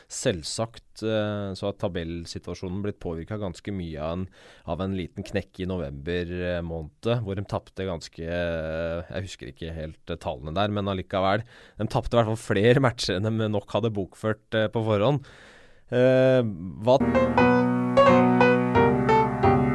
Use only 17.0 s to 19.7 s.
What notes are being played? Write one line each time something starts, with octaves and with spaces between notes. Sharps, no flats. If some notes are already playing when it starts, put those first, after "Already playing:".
Already playing: E2 B2 G3 A#3
C5
B2 F#3 B3 B4
C#5
B2 F#3 B3 C5
B4
C#2 B2 G3 A#4
A4
C#2 B2 G3 G4